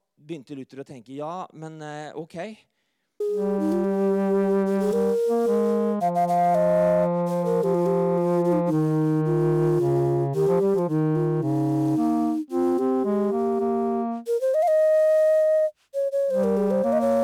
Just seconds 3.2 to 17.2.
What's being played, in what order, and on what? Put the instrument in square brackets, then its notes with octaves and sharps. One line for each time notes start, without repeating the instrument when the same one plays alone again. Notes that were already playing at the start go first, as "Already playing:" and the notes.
Already playing: [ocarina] G#4
[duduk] G3
[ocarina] D#4
F4
G4
G4
G#4
[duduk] G3 [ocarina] A#4
[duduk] A#3
G#3
[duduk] F3 [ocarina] F5
[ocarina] F5
F5
D#5
C5
A#4
[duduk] F3 [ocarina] G4
[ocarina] F4
G4
F4
F4
D#4
D#4
[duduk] D#3
[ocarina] F4
[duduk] C#3
[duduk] D#3 [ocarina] G4
[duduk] F3
G3
[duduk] F3 [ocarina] F4
[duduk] D#3 [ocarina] D#4
[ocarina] F4
[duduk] C#3 [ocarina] D#4
[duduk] A#3
[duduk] C4 [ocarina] F4
[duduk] C4 [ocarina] G4
[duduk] G#3
A#3
A#3
[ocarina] A#4
C5
D#5
F5
D#5
C#5
C#5
[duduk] G3 [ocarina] C5
[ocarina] A#4
G#4
C5
[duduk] A#3 [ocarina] C#5
[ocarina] D#5
C#5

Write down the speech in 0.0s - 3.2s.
begynte Luther å tenke ja, men eh, OK.